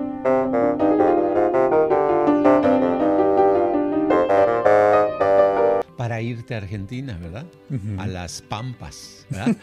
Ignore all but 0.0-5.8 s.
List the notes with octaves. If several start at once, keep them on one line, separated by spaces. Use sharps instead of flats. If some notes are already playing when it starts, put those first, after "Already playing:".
Already playing: C4 D4
C3 C4
C4
A#2
D4
G2 D#4
G#4
F2 G4
F4
G2
G#2 F4
C3 F4
D#3 A#4
D3 G4
F4
D4
C3 D4
G2 C4
F2
G2 D#4
G4
G4
F4
D4
D#4
F2 C5
G2
D5
A#2
G#2 D5
D#5
G2 D5
D5
A#4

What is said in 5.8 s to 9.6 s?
para irte a Argentina, ¿verdad? A las Pampas,